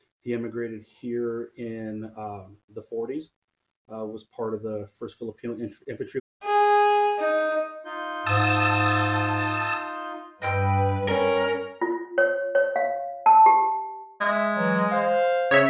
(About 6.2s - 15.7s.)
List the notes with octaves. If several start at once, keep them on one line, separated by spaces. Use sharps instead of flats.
G#4
D#4
D#4 F4 G6
G#2 A5 D#6 E6
G2 B4 D#5 G5 E6
C#4 A#4
F4
C#5
C#5
F5
A5
G4
G#3 E5
E3 F#3
C5 F5
C#3 C#5 E5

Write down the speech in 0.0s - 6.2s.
He immigrated here in um, the 40s. Uh, was part of the first Filipino inf- infantry.